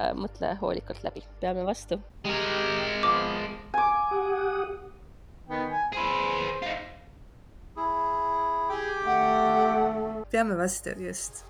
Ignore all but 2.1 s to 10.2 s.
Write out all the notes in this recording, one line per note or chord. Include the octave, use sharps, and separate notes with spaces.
G#3 G4 A#4
F3 B3 D6
G#5 D6
G4 F#5 D#6
D#3 B3 G5
G#5
G#4 B4 C5
D#4 F4
E4 G#4
G4 G#4 G5 D6
A3 F#5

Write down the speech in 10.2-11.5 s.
peame vastu, just